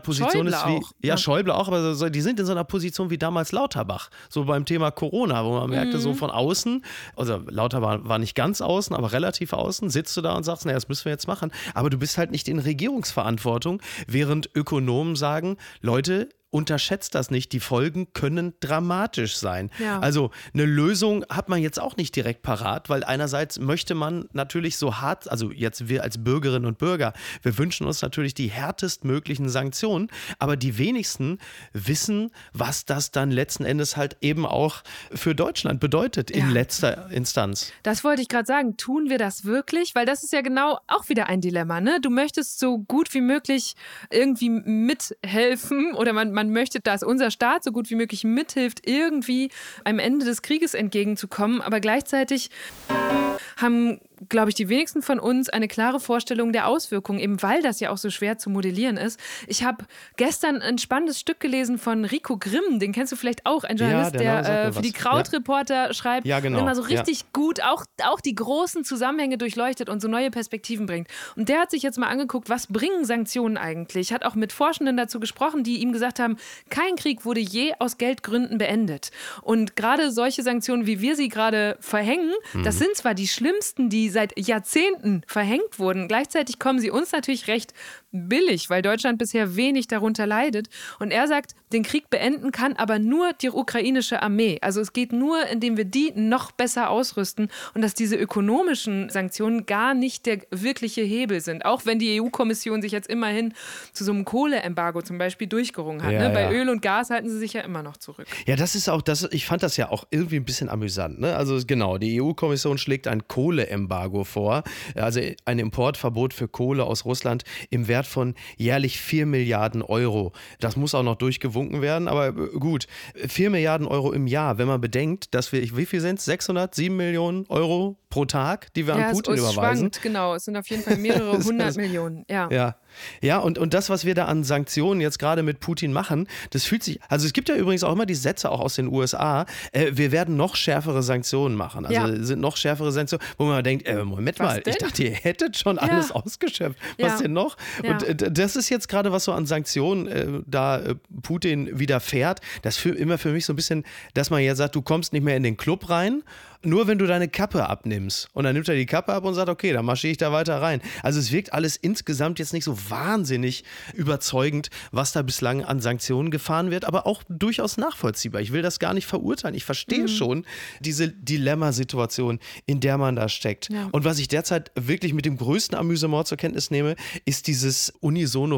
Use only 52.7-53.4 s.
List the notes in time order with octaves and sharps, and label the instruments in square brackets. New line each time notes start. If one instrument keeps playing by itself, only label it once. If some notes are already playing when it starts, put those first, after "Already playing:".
[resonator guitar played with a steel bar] G3 A#3 C4
B3 C#4